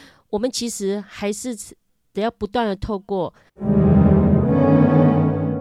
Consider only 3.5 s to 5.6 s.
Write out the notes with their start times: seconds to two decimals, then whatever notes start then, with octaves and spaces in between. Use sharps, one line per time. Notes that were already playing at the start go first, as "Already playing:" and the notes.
3.62 F1 D#2 C3 E3 G3 G#3
4.44 G2 D3 D#3 A3 B3 C#4